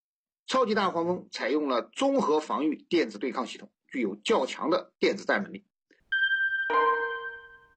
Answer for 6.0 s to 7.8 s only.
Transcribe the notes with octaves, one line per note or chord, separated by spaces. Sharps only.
G6
A#4 C6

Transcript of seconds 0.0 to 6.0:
超级大黄蜂采用了综合防御电子对抗系统，具有较强的电子战能力。